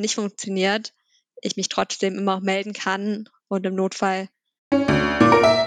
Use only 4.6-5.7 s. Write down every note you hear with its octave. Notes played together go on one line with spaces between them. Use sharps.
C#4
D2
A#2
A#4
E5